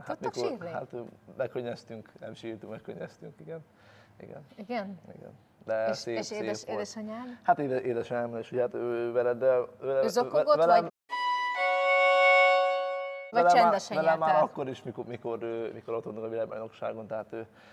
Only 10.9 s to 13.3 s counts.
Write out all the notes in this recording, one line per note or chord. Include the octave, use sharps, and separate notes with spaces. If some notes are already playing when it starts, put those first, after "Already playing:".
B5
C#5 F#5